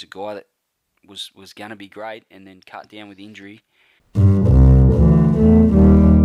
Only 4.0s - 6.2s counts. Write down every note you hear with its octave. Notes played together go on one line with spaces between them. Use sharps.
G2
C2
D2 E3
E2 A3
D#2 G3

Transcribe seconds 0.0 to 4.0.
A guy that was was going to be great and then cut down with injury.